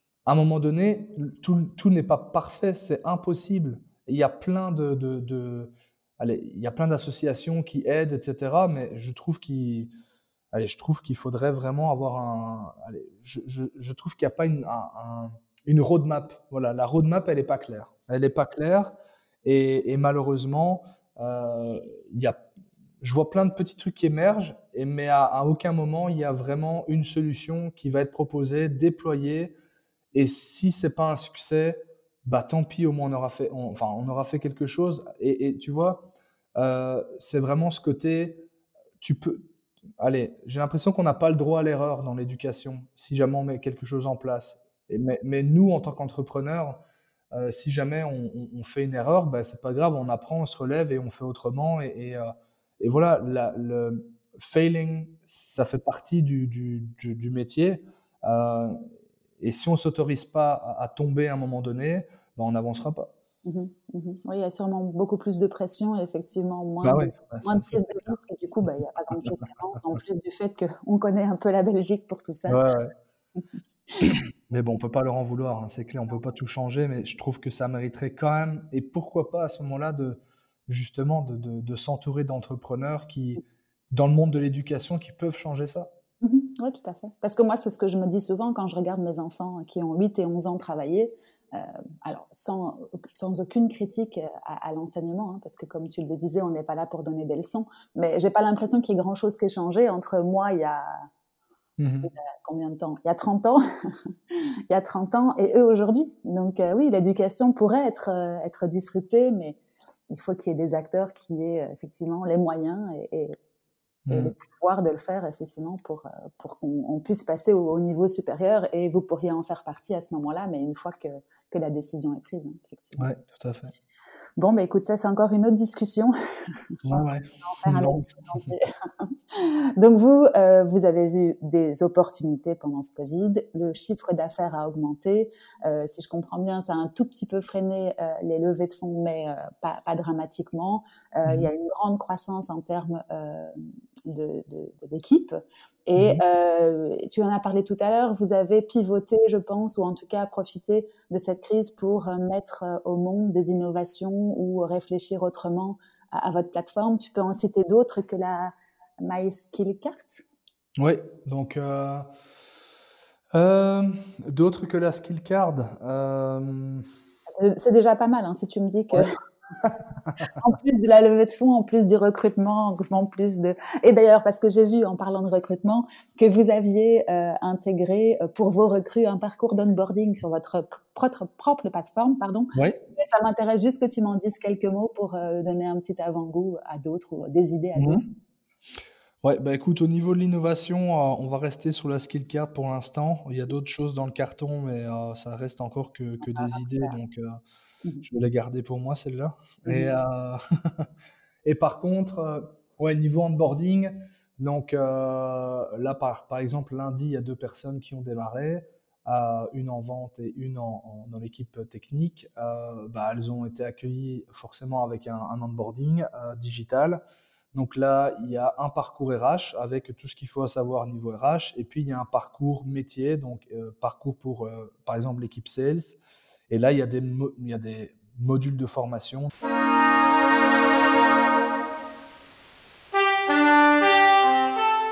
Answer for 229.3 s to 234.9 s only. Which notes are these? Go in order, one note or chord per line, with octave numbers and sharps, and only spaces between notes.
A#3 C#4 D#4
G4
D4
G4
C4
A4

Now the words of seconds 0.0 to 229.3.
à un moment donné, tout, tout n'est pas parfait, c'est impossible. Il y a plein de, il y a plein d'associations qui aident, etc. Mais je trouve qu'il, je trouve qu'il faudrait vraiment avoir un, je, je, trouve qu'il n'y a pas une, un, un, une roadmap. Voilà, la roadmap, elle n'est pas claire. Elle n'est pas claire et, malheureusement, euh, y a, je vois plein de petits trucs qui émergent, et, mais à, aucun moment il y a vraiment une solution qui va être proposée, déployée. Et si c'est pas un succès, bah tant pis, au moins on aura fait, enfin on aura fait quelque chose. Et tu vois, euh, c'est vraiment ce côté, tu peux, allez, j'ai l'impression qu'on n'a pas le droit à l'erreur dans l'éducation si jamais on met quelque chose en place. Mais, nous, en tant qu'entrepreneurs, euh, si jamais on, fait une erreur, bah, c'est pas grave, on apprend, on se relève et on fait autrement. Et, euh, voilà, le failing, ça fait partie du, métier. Et si on s'autorise pas à, à, tomber à un moment donné, ben on n'avancera pas. Mmh mmh oui, il y a sûrement beaucoup plus de pression et effectivement moins bah de, moins de prise de risque. Et du coup, bah, il n'y a pas grand-chose qui avance, en plus du fait qu'on connaît un peu la Belgique pour tout ça. mais bon, on peut pas leur en vouloir, hein, c'est clair, on peut pas tout changer, mais je trouve que ça mériterait quand même, et pourquoi pas à ce moment-là, de justement de, de, de s'entourer d'entrepreneurs qui, dans le monde de l'éducation, qui peuvent changer ça. Mmh oui, tout à fait. Parce que moi, c'est ce que je me dis souvent quand je regarde mes enfants qui ont 8 et 11 ans travailler. Euh, alors, sans, sans aucune critique à, à l'enseignement, hein, parce que comme tu le disais, on n'est pas là pour donner des leçons. Mais j'ai pas l'impression qu'il y ait grand-chose qui ait changé entre moi il y a, mmh combien de temps? Il y a 30 ans, il y a 30 ans et eux aujourd'hui. Donc euh, oui, l'éducation pourrait être euh, être disruptée, mais il faut qu'il y ait des acteurs qui aient effectivement les moyens et, et et le pouvoir de le faire effectivement pour euh, pour qu'on puisse passer au, niveau supérieur et vous pourriez en faire partie à ce moment-là mais une fois que que la décision est prise hein, effectivement. Ouais, tout à fait. Bon, bah écoute, ça c'est encore une autre discussion. Ouais, Donc vous, euh, vous avez vu des opportunités pendant ce Covid. Le chiffre d'affaires a augmenté. Euh, si je comprends bien, ça a un tout petit peu freiné euh, les levées de fonds, mais pas, pas, dramatiquement. Il y a une grande croissance en termes de, de, de l'équipe. Et mhm. tu en as parlé tout à l'heure. Vous avez pivoté, je pense, ou en tout cas profité de cette crise pour mettre au monde des innovations ou réfléchir autrement à, votre plateforme. Tu peux en citer d'autres que la MySkillCart? Oui, donc euh, euh, d'autres que la SkillCard. Euh... C'est déjà pas mal hein, si tu me dis que. en plus de la levée de fonds, en plus du recrutement, en plus de. Et d'ailleurs, parce que j'ai vu en parlant de recrutement que vous aviez euh, intégré euh, pour vos recrues un parcours d'onboarding sur votre propre, propre plateforme, pardon. Oui. ça m'intéresse juste que tu m'en dises quelques mots pour euh, donner un petit avant-goût à d'autres ou des idées à mhm. d'autres. Ouais, bah écoute, au niveau de l'innovation, on va rester sur la skill card pour l'instant. Il y a d'autres choses dans le carton, mais ça reste encore que, que des ah, idées, donc. Je vais la garder pour moi, celle-là. Et, euh, et par contre, euh, ouais, niveau onboarding, donc euh, là, par, par exemple, lundi, il y a deux personnes qui ont démarré. Euh, une en vente et une en, dans l'équipe technique, euh, bah, elles ont été accueillies forcément avec un, un onboarding euh, digital. Donc là, il y a un parcours RH avec tout ce qu'il faut savoir niveau RH, et puis il y a un parcours métier, donc parcours pour, par exemple, l'équipe sales, et là, il y a des, modules de formation.